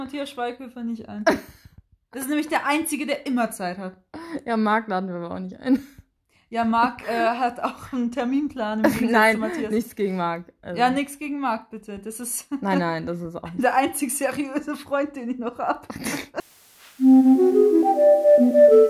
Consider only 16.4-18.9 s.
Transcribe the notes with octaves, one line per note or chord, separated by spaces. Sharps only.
C4
C4
F#4
G#4
E4
G5
D5
D5
B3
D5
A4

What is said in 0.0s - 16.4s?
Matthias Schweighöfer nicht ein. Das ist nämlich der Einzige, der immer Zeit hat. Ja, Marc laden wir aber auch nicht ein. Ja, Marc äh, hat auch einen Terminplan im Gegensatz Nein, zu Matthias. nichts gegen Marc. Also, Ja, nichts gegen Marc, bitte. Das ist Nein, nein, das ist auch der einzig seriöse Freund, den ich noch habe.